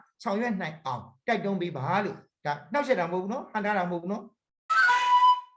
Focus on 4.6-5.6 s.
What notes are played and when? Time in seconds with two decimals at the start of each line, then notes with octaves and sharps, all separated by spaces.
4.70 E6
4.76 G6
4.82 F#6
4.88 B5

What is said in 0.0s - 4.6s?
ဆောင်ရွက်နိုင်အောင်တိုက်တွန်းပေးပါလို့ဒါနှောက်ရက်တာမဟုတ်ဘူးနော်ဟန်တာတာမဟုတ်ဘူးနော်